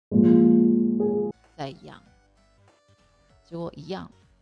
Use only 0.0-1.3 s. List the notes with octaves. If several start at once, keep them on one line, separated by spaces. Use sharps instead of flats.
A#2 F3 G#3
G#4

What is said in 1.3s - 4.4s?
在养，结果一样，